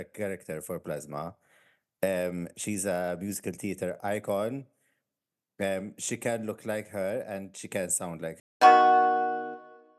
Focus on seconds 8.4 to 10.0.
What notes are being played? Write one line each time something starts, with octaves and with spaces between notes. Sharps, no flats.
D#3 B3 F#4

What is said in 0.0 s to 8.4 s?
character for Plasma. Um, she's a musical theater icon. Um, she can look like her and she can sound like